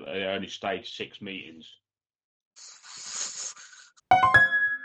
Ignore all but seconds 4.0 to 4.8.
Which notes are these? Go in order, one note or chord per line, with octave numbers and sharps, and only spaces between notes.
F#5
C6
G#6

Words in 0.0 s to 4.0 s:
they only stayed six meetings.